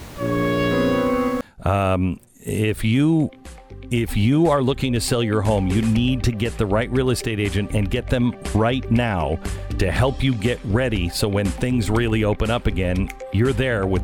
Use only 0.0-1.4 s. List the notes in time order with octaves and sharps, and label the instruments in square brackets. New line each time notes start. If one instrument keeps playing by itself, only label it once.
[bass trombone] A#1 [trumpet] C#5
[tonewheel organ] B3 C4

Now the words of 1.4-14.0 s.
Um, if you if you are looking to sell your home, you need to get the right real estate agent and get them right now to help you get ready so when things really open up again, you're there with